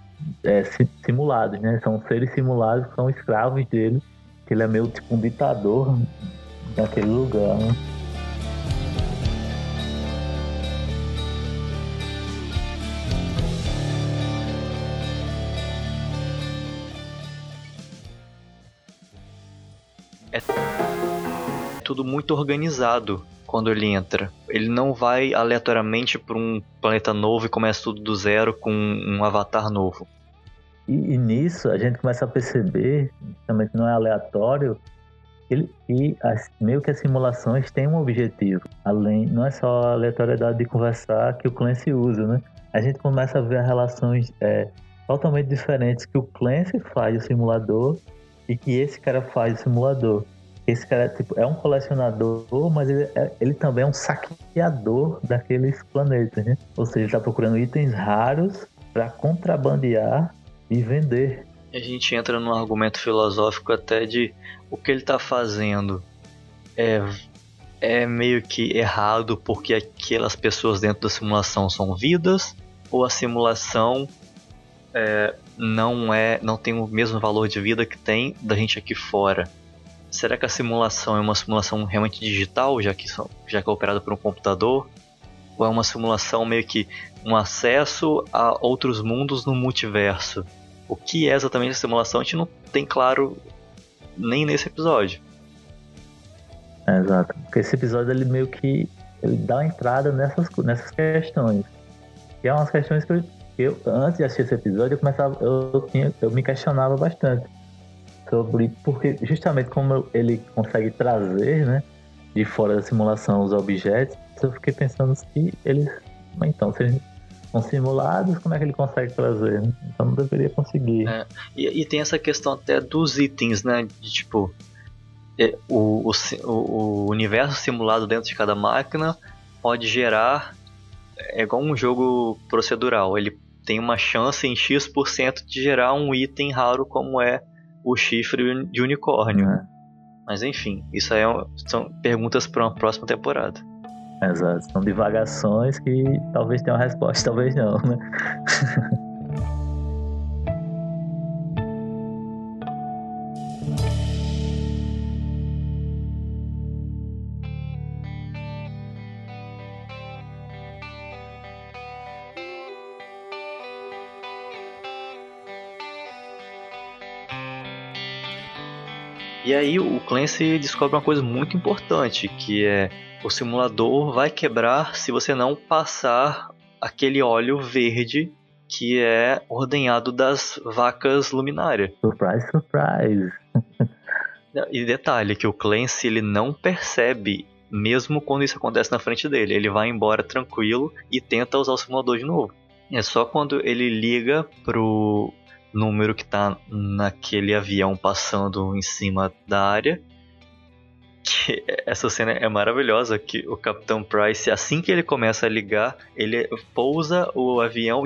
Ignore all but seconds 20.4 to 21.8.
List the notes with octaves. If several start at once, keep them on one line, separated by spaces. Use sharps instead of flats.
G4 A#4
C#2
F3 F4 G#4
F3
E2
C#3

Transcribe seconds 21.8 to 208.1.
tudo muito organizado quando ele entra. Ele não vai aleatoriamente para um planeta novo e começa tudo do zero com um avatar novo. E, e nisso a gente começa a perceber, também que não é aleatório, e as, meio que as simulações têm um objetivo. Além, não é só a aleatoriedade de conversar que o Clancy usa, né? A gente começa a ver relações é, totalmente diferentes que o Clancy faz o simulador e que esse cara faz o simulador. Esse cara tipo, é um colecionador, mas ele, é, ele também é um saqueador daqueles planetas, né? Ou seja, ele está procurando itens raros para contrabandear e vender. A gente entra num argumento filosófico até de o que ele está fazendo é, é meio que errado porque aquelas pessoas dentro da simulação são vidas ou a simulação é, não é não tem o mesmo valor de vida que tem da gente aqui fora. Será que a simulação é uma simulação realmente digital, já que, já que é operada por um computador? Ou é uma simulação meio que um acesso a outros mundos no multiverso? O que é exatamente a simulação a gente não tem claro nem nesse episódio. É, exato. Porque esse episódio ele meio que ele dá entrada nessas, nessas questões. E é umas questões que eu, eu antes de assistir esse episódio, eu começava, eu, tinha, eu me questionava bastante sobre porque justamente como ele consegue trazer, né, de fora da simulação os objetos, eu fiquei pensando se eles, então, se eles são simulados, como é que ele consegue trazer? Né? Então não deveria conseguir. É, e, e, tem essa questão até dos itens, né? De tipo, é, o, o, o, universo simulado dentro de cada máquina pode gerar. É igual um jogo procedural. Ele tem uma chance em X% de gerar um item raro como é o chifre de unicórnio. É. Mas enfim, isso aí é, são perguntas para uma próxima temporada. Exato, são divagações que talvez tenham resposta, talvez não, né? E aí o Clancy descobre uma coisa muito importante, que é o simulador vai quebrar se você não passar aquele óleo verde que é ordenhado das vacas luminárias. Surprise, surprise. e detalhe que o Clancy ele não percebe mesmo quando isso acontece na frente dele. Ele vai embora tranquilo e tenta usar o simulador de novo. É só quando ele liga pro número que tá naquele avião passando em cima da área. Que essa cena é maravilhosa, que o Capitão Price, assim que ele começa a ligar, ele pousa o avião